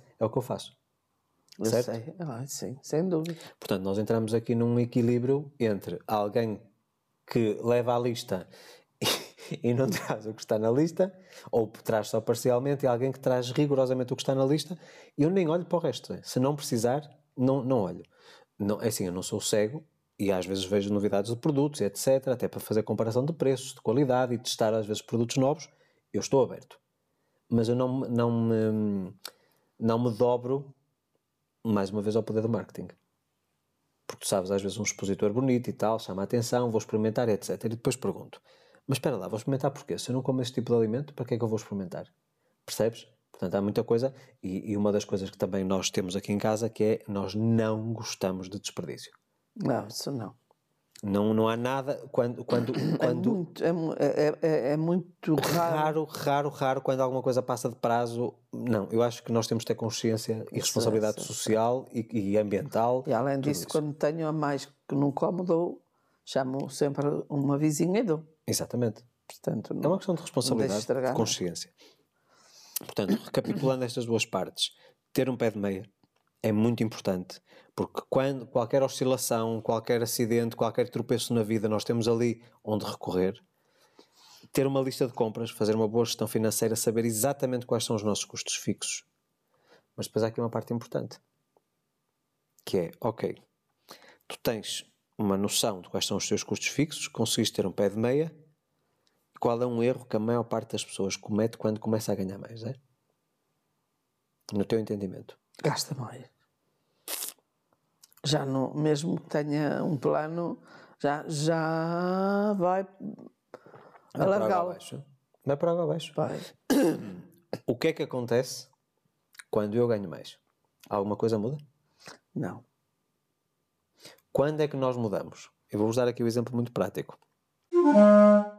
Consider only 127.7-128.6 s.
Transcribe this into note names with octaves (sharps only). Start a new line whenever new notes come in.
F4
D4
G#3